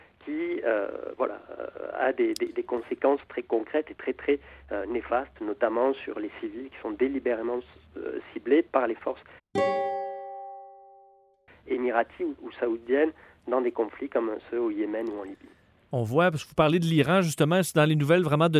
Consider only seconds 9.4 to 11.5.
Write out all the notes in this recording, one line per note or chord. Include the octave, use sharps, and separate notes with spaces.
G4 C#5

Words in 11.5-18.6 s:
émiraties ou saoudiennes dans des conflits comme ceux au Yémen ou en Libye. On voit, parce que vous parlez de l'Iran, justement, c'est dans les nouvelles vraiment de